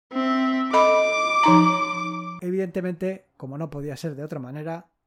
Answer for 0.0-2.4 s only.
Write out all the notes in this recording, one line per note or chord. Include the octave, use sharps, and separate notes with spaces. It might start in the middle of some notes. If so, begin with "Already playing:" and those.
C4 E5
A4 D#5 B5 D6
F3 D#4 A#5